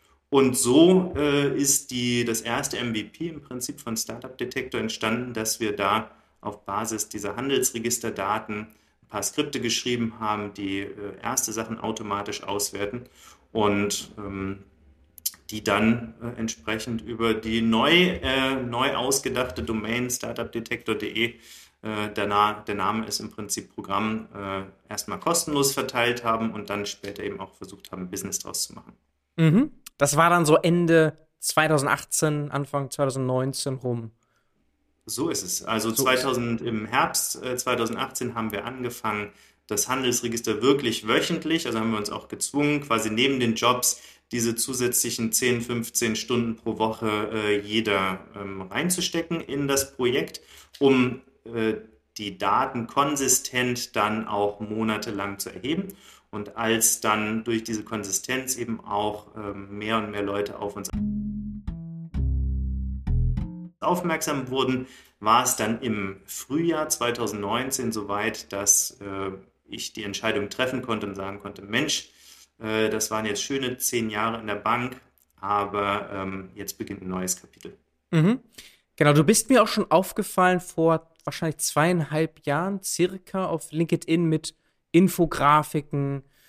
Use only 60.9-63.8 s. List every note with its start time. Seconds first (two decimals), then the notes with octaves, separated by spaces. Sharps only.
60.93 F1 G#3
61.67 E3
62.14 C2 G2
63.07 E1
63.37 F3 D#4